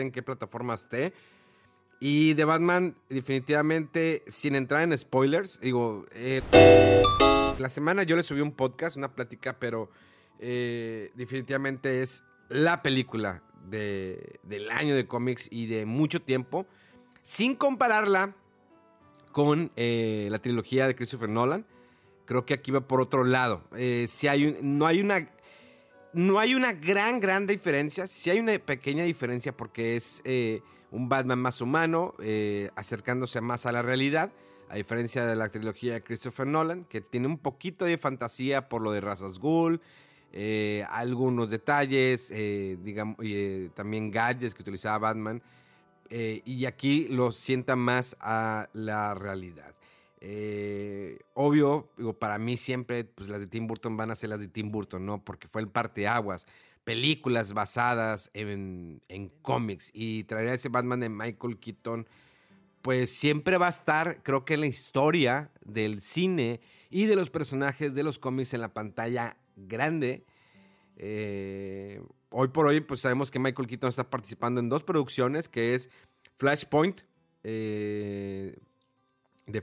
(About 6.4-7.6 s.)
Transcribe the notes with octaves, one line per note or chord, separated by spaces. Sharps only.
G2 B2 E3 E4 B4
D6
C#4 E4 G#4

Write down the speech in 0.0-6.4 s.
en qué plataforma esté. Y de Batman, definitivamente, sin entrar en spoilers, digo, eh,